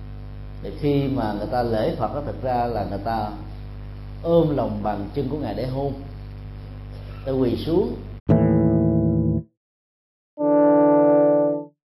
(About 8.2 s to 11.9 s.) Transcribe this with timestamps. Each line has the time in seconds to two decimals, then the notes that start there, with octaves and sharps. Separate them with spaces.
8.29 D#2 A2 E3
10.41 D3 E3 D4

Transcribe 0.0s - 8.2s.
Thì khi mà người ta lễ phật đó, thực ra là người ta ôm lòng bằng chân của ngài để hôn. Ta quỳ xuống,